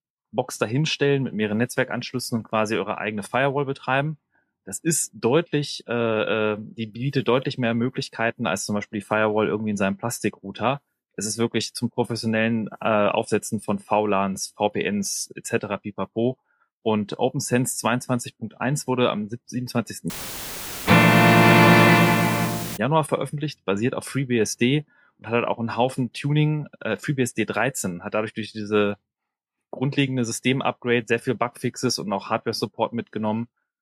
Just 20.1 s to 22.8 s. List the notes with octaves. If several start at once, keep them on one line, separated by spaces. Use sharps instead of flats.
A#2 E3 F3 A3 D4 F4